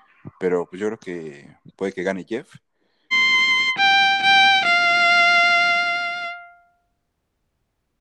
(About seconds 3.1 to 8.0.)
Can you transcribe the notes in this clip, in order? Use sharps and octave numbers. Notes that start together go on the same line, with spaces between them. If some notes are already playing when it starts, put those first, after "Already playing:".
Already playing: C6
G5
G5
F5